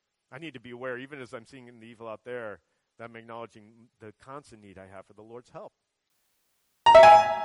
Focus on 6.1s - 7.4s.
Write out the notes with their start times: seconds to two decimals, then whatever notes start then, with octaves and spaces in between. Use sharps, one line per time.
6.86 A#5
6.95 E5
7.03 G#5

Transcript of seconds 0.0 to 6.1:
I need to be aware, even as I'm seeing the evil out there, that I'm acknowledging the constant need I have for the Lord's help,